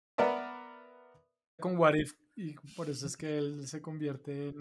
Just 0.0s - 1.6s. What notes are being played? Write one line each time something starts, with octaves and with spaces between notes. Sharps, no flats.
B3 A#4 B4 D5 E5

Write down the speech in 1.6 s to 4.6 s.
con What If y por eso es que él se convierte en,